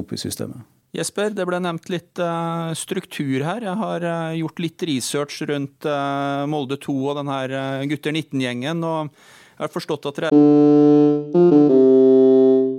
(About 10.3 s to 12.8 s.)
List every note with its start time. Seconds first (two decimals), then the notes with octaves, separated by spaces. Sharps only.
10.32 D3
11.34 F3
11.51 D3
11.69 C3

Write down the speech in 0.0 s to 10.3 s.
opp i systemet. Jesper, det ble nevnt litt uh, struktur her. Jeg har gjort litt research rundt Molde 2 og den her Gutter 19-gjengen. og jeg har forstått at dere